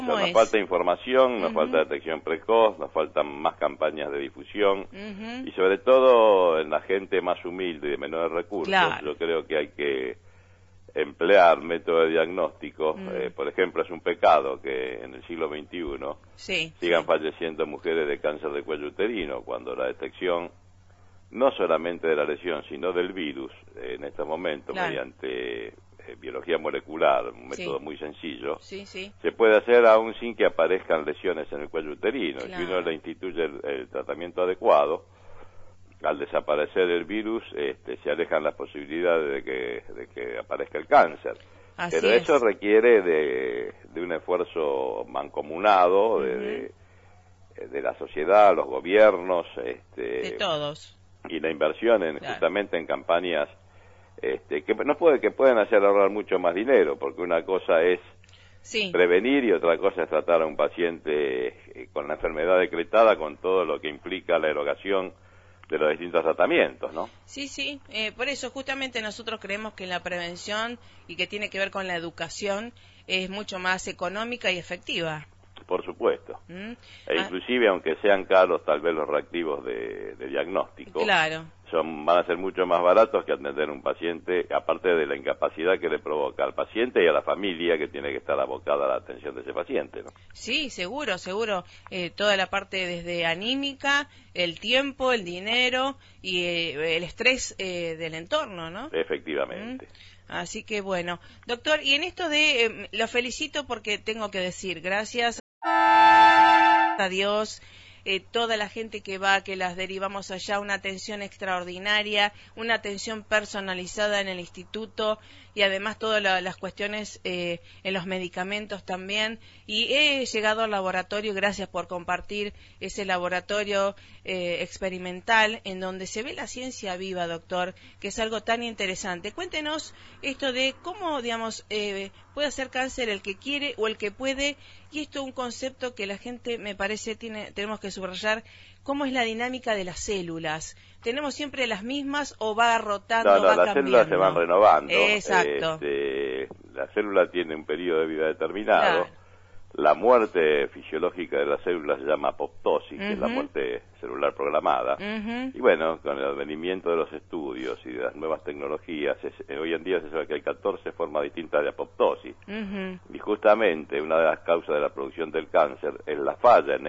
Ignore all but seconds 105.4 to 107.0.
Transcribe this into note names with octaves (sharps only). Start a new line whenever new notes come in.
E4 F5 G5 A5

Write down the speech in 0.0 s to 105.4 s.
Nos falta información, nos falta detección precoz, nos faltan más campañas de difusión y sobre todo en la gente más humilde y de menores recursos. Yo creo que hay que emplear método de diagnóstico, mm. eh, por ejemplo, es un pecado que en el siglo XXI sigan falleciendo mujeres de cáncer de cuello uterino, cuando la detección no solamente de la lesión, sino del virus, eh, en este momento, mediante eh, biología molecular, un método muy sencillo, se puede hacer aún sin que aparezcan lesiones en el cuello uterino. Si uno le instituye el tratamiento adecuado, al desaparecer el virus este, se alejan las posibilidades de que, de que aparezca el cáncer. Pero eso requiere de, de, un esfuerzo mancomunado de, de, la sociedad, los gobiernos, este, de todos. Y la inversión en, justamente en campañas este, que no puede que pueden hacer ahorrar mucho más dinero, porque una cosa es prevenir y otra cosa es tratar a un paciente eh, con la enfermedad decretada con todo lo que implica la erogación de los distintos tratamientos, ¿no? Sí, sí, eh, por eso justamente nosotros creemos que la prevención y que tiene que ver con la educación es mucho más económica y efectiva. Por supuesto. ¿Mm? E ah. inclusive, aunque sean caros tal vez los reactivos de, diagnóstico, claro. Son van a ser mucho más baratos que atender un paciente, aparte de la incapacidad que le provoca al paciente y a la familia que tiene que estar abocada a la atención de ese paciente. ¿no? Sí, seguro, seguro. Eh, toda la parte desde anímica, el tiempo, el dinero y eh, el estrés eh, del entorno, ¿no? Efectivamente. Así que bueno, doctor, y en esto de, lo felicito porque tengo que decir, gracias